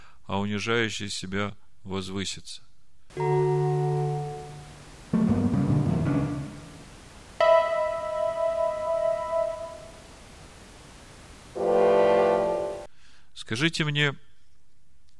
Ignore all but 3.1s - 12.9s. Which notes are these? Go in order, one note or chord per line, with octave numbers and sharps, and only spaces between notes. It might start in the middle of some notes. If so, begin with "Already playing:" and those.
D3 F#4 A#5
F#3 A3
G2 A#3 B3
G2 C#3 G3
A#2 D3
F2 D#3 E3
C#2 C#4 D4
D#5 E5 B5
A2 F3 G4 B4 D5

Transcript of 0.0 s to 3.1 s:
а унижающий себя возвысится.